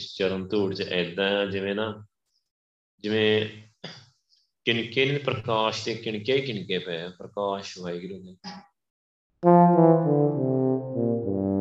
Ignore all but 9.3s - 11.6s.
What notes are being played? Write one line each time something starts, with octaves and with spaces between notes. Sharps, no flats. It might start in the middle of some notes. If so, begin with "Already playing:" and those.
F3
E3
D3
C3
A#2
G2